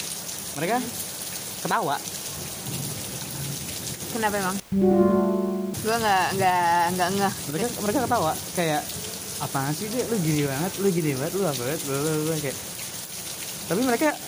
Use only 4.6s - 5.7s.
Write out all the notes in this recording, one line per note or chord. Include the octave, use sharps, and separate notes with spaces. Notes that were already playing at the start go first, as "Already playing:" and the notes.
G3
F#4
F4
A3
F#4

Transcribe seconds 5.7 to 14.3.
Gue nggak nggak nggak ngeh. mereka mereka ketawa kayak apaan sih dia lu gini banget lu gini banget lu apa banget bla, bla, bla, kayak tapi mereka